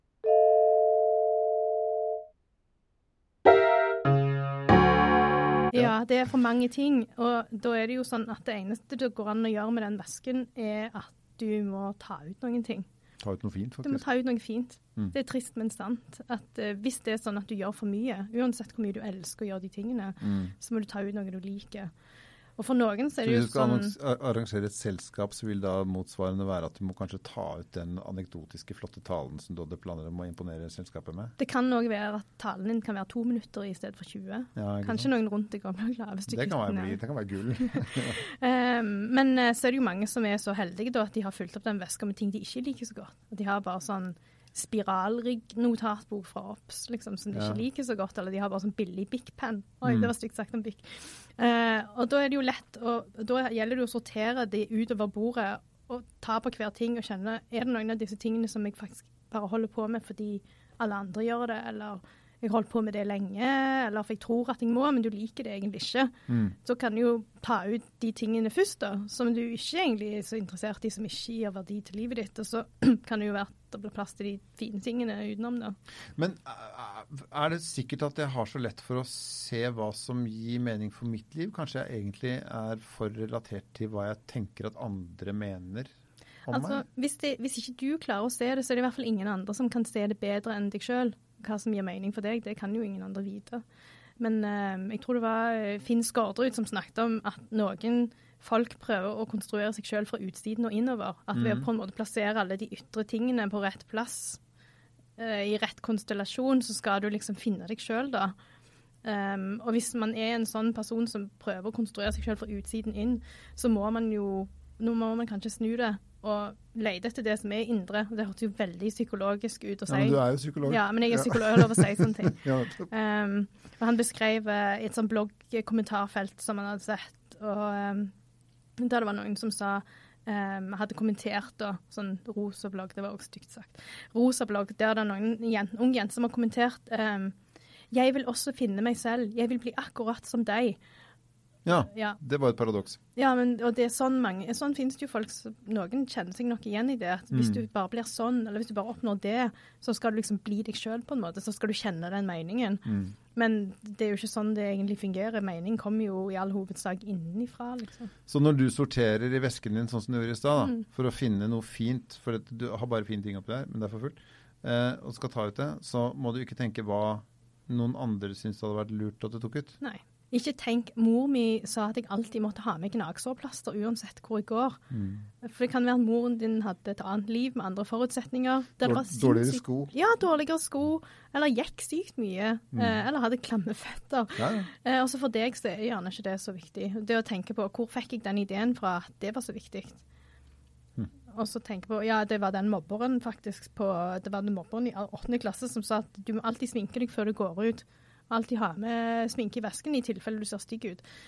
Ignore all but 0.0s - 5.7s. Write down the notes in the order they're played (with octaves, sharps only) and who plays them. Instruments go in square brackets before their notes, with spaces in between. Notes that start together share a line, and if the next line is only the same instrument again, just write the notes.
[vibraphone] A4 D#5 F5
[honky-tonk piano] G4 A#4 E5 F5
C#3
D2 F#3